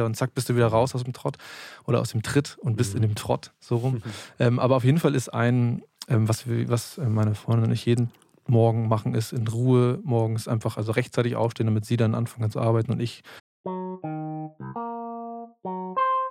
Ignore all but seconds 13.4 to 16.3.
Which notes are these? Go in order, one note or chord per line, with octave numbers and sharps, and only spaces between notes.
F#3
D#3
C2
A#3
F#3
C5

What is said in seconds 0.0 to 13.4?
und zack, bist du wieder raus aus dem Trott oder aus dem Tritt und bist in dem Trott so rum. ähm, aber auf jeden Fall ist ein, ähm, was, was meine Freundin und ich jeden morgen machen, ist in Ruhe morgens einfach, also rechtzeitig aufstehen, damit sie dann anfangen kann zu arbeiten und ich